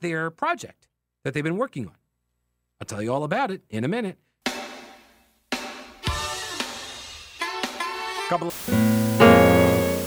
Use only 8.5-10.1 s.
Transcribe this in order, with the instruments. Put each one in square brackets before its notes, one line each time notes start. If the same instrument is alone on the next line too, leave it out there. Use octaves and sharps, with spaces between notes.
[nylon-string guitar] A2 B3
[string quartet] F2 C#5 [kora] G#3 A#3